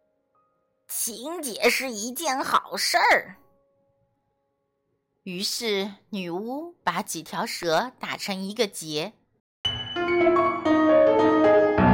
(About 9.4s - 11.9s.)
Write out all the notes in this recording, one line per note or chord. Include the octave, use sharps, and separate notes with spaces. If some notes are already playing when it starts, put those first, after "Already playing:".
F#7
F4
C#7
E4
C#6
D#4
C#5
A4
D#4
G#4
B1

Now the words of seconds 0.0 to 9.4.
情节是一件好事儿。于是，女巫把几条蛇打成一个结，